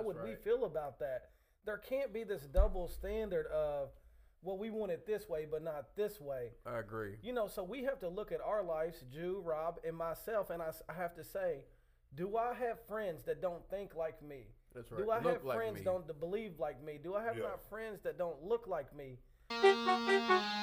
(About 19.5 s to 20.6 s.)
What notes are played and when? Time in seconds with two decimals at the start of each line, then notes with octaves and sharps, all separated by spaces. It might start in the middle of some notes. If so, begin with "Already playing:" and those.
Already playing: A#3
19.63 G4
19.86 F#4
20.08 G4
20.29 G#3 F#4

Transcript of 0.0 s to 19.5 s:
That's would we feel about that? There can't be this double standard of, well, we want it this way, but not this way. I agree. You know, so we have to look at our lives, Jew, Rob, and myself, and I have to say, do I have friends that don't think like me? That's right. Do. I Look have like friends me. don't believe like me? Do I have Yeah. not friends that don't look like me?